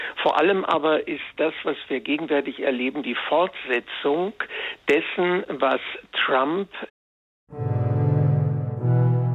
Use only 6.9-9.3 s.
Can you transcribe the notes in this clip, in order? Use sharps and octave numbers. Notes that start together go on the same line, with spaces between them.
G#2 B2 D3
B2 E3